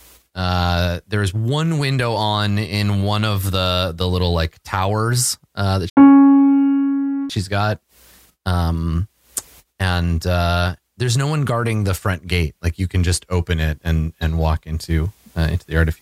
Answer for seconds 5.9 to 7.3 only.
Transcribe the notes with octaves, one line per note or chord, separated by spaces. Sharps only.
C#4